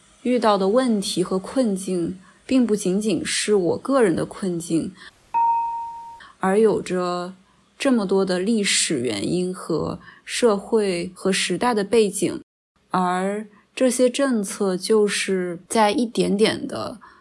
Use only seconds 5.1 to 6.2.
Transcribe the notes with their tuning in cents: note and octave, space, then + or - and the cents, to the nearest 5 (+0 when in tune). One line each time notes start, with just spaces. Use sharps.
A#5 -10